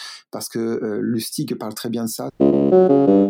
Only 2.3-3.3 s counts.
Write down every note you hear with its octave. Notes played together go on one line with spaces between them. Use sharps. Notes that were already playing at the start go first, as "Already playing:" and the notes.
C#2
C#2
F#3
C#3
G2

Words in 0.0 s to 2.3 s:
parce que euh, Lustig parle très bien de ça.